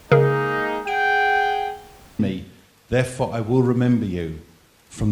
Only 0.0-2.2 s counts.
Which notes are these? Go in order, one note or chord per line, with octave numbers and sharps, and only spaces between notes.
C#3 G#3 A#3 D#4 G#4 A#4
G#4 F#5 G5 D7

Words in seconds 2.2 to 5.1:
me, therefore I will remember you. From